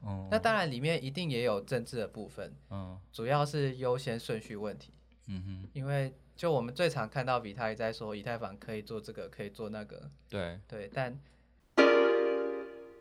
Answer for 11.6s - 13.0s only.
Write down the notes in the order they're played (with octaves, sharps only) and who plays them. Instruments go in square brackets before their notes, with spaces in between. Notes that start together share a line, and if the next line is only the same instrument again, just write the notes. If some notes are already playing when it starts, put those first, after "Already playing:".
[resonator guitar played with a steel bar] C#4 F4 G4 G#4 A#4 D5